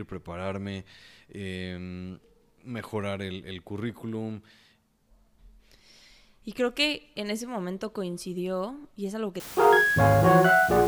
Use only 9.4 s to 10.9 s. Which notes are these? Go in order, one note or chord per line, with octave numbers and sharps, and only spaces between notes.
F#4 G#4 A#4 F5
G#6
G#1 D2 C#5 F5 G#5
E3 F3 F#4 C#5
E5 F#5 F#6
A#1 A#2 F4 G#4 D5 F#5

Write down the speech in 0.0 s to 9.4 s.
prepararme, em, mejorar el, currículum. Y creo que en ese momento coincidió, y es algo que